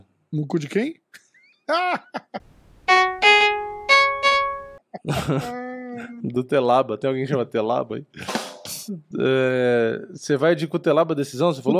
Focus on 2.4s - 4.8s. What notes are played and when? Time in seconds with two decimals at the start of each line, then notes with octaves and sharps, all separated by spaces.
2.88 F#4
3.22 G#4
3.89 C#5
4.23 C#5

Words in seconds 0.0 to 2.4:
Né? no cu de quem?